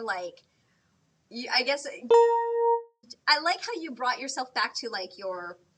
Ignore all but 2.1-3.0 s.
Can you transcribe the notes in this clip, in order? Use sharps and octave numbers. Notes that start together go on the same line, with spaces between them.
A#4 A#5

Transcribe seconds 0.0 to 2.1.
like, you, I guess